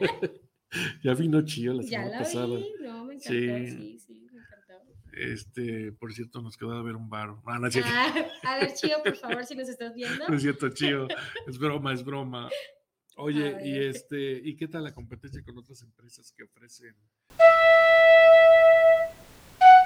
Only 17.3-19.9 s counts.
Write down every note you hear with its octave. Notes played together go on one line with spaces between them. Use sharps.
E5
F#5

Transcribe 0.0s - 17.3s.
ya vino Chío la semana ya la pasada. Vi. No, me encantó. Sí, sí, me encantó. Este, por cierto, nos quedó a ver un bar. Ah, no, ah, a ver, Chío, por favor, si nos estás viendo. No es cierto, Chío. Es broma, es broma. Oye, y este, ¿y qué tal la competencia con otras empresas que ofrecen